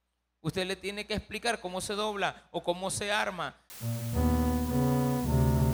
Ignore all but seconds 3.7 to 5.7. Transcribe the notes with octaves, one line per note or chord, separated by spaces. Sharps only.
A#2
D#2 B3
C#3 B3
D2 C3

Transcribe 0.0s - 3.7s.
Usted le tiene que explicar cómo se dobla o cómo se arma